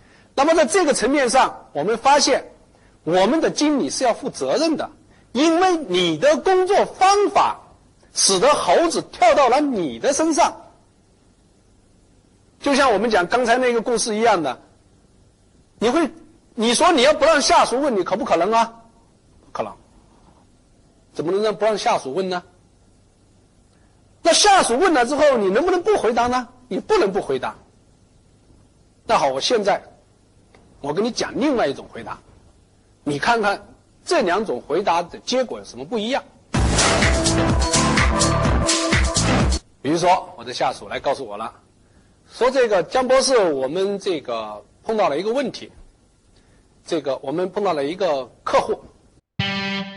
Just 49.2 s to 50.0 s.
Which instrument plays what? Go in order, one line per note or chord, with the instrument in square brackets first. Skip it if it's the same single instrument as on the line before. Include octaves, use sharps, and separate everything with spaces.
[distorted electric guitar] G3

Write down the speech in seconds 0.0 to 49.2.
那么在这个层面上，我们发现我们的经理是要负责任的，因为你的工作方法。使得猴子跳到了你的身上，就像我们讲刚才那个故事一样的，你会你说你要不让下属问你可不可能啊？可能，怎么能让不让下属问呢？那下属问了之后，你能不能不回答呢？你不能不回答。那好，我现在我跟你讲另外一种回答，你看看这两种回答的结果有什么不一样。比如说，我的下属来告诉我了，说这个江博士，我们这个碰到了一个问题，这个我们碰到了一个客户，